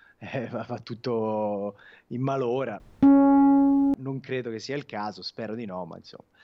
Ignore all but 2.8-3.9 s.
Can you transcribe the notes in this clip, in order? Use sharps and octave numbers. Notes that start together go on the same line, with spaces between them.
C#4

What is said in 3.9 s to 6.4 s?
Non credo che sia il caso, spero di no, ma insomma.